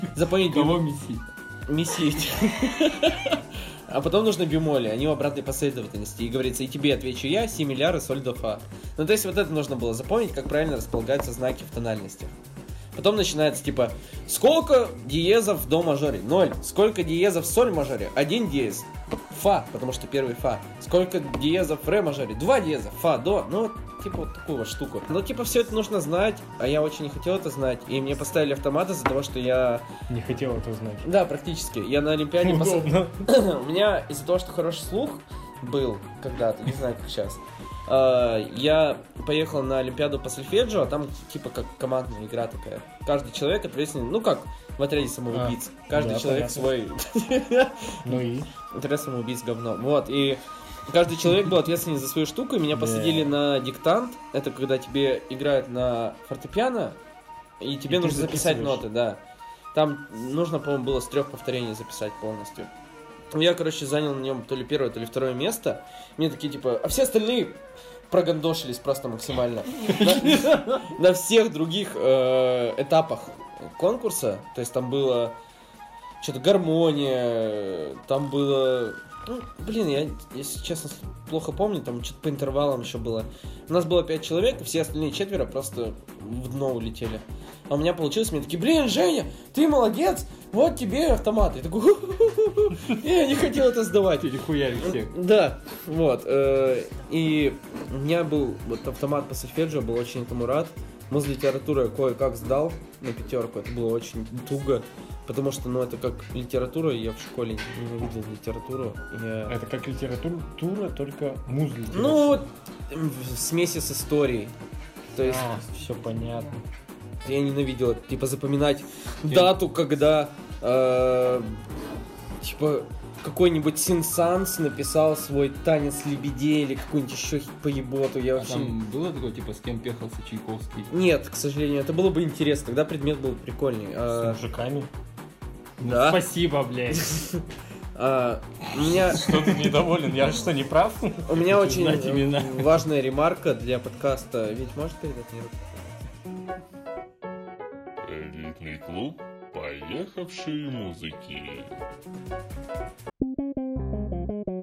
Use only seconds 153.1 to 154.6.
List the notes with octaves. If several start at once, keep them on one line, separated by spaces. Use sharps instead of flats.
C4
C#4
C4
C2 C3
G#3
F3
G#3
F#3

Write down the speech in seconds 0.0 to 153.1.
запомнить... Кого месить? месить. А потом нужно бемоли, они в обратной последовательности. И говорится, и тебе отвечу я, си миллиарды, соль, до, фа. Ну, то есть, вот это нужно было запомнить, как правильно располагаются знаки в тональностях. Потом начинается типа, сколько диезов в до мажоре? Ноль. Сколько диезов в соль мажоре? Один диез. Фа, потому что первый фа. Сколько диезов в ре мажоре? Два диеза. Фа, до. Ну, типа вот такую вот штуку. Ну, типа, все это нужно знать, а я очень не хотел это знать. И мне поставили автомат из-за того, что я... Не хотел это знать. Да, практически. Я на Олимпиаде... пос- Удобно. У меня из-за того, что хороший слух был когда-то, не знаю, как сейчас, э, я поехал на Олимпиаду по сольфеджио, а там типа как командная игра такая. Каждый человек ответственный, ну как в отряде самоубийц. Каждый да, человек понятно. свой Ну и? отряд самоубийц говно. Вот, и каждый человек был ответственен за свою штуку, и меня посадили на диктант. Это когда тебе играют на фортепиано, и тебе нужно записать ноты, да. Там нужно, по-моему, было с трех повторений записать полностью. Я, короче, занял на нем то ли первое, то ли второе место. Мне такие, типа, а все остальные прогандошились просто максимально. На, всех других э, этапах конкурса, то есть там было что-то гармония, там было Ну, блин, я, если честно, плохо помню, там что-то по интервалам еще было. У нас было пять человек, и все остальные четверо просто в дно улетели. А у меня получилось, мне такие, блин, Женя, ты молодец, вот тебе автомат. Я такой, я не хотел это сдавать. Перехуяли всех. Да, вот. э, И у меня был вот автомат по сольфеджио, был очень этому рад. Муз литературу я кое-как сдал на пятерку. Это было очень туго, потому что, ну, это как литература, я в школе ненавидел литературу. Я... Это как литература, только муз Ну, вот в смеси с историей. То есть все понятно. я ненавидел это, типа запоминать дату, когда э, типа какой-нибудь Синсанс написал свой танец лебедей или какую-нибудь еще поеботу. Я А вообще... там было такое, типа, с кем пехался Чайковский? Нет, к сожалению, это было бы интересно, тогда предмет был прикольный. А, С мужиками. Да. Спасибо, блядь. А, у меня, Что ты недоволен? Я что, не прав? у меня очень важная ремарка для подкаста. Ведь можешь передать мне руку? Элитный клуб поехавшие музыки.